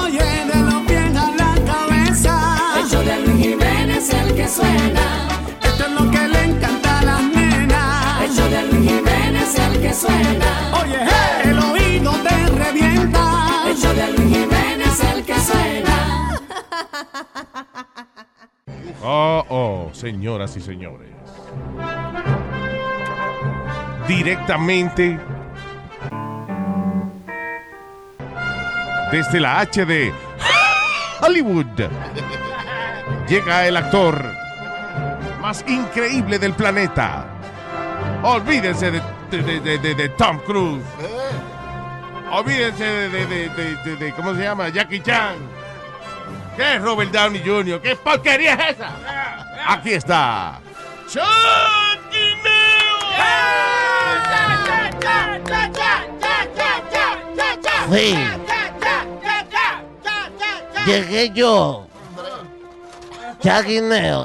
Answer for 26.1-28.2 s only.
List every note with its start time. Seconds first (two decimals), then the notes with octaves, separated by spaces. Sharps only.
26.11 A2 D3
26.49 F#2 B2 D3 F#3 G3
27.28 E4 A#4
27.72 G4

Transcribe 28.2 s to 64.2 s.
desde la H de Hollywood llega el actor más increíble del planeta. Olvídense de, de- de- de- Tom Cruise. Olvídense de, ¿cómo se llama? Jackie Chan. ¿Qué es Robert Downey Jr.? ¿Qué porquería es esa? Aquí está. Chucky Sí. Llegué yo. Chaguineo.